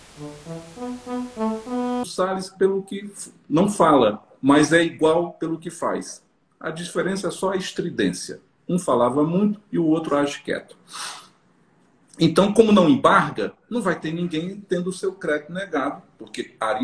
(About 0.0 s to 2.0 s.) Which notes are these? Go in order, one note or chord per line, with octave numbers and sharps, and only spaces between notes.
D3
E3
B3
B3
A3
B3